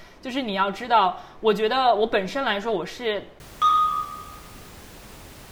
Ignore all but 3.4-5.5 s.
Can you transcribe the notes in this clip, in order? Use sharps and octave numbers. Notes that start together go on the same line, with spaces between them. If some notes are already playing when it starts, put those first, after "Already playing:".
D6 D#6